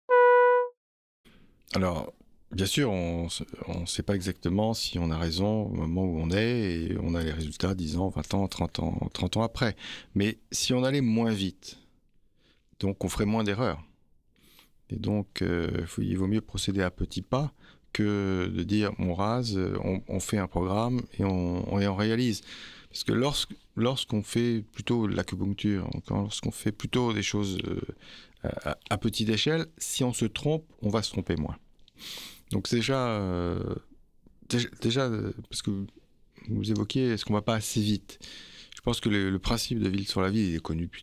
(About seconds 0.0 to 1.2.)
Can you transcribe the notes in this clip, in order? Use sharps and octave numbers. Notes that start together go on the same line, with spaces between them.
B4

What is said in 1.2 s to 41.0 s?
Alors, Bien sûr, on ne sait pas exactement si on a raison au moment où on est et on a les résultats 10 ans, 20 ans, 30 ans, 30 ans après. Mais si on allait moins vite, donc on ferait moins d'erreurs. Et donc, euh, il vaut mieux procéder à petits pas que de dire on rase, on, fait un programme et on, on, réalise. Parce que lorsque, lorsqu'on fait plutôt l'acupuncture, lorsqu'on fait plutôt des choses euh, à petite échelle, si on se trompe, on va se tromper moins. Donc déjà, euh, déjà, déjà, parce que vous évoquiez, est-ce qu'on va pas assez vite? Je pense que le, le, principe de ville sur la ville il est connu depuis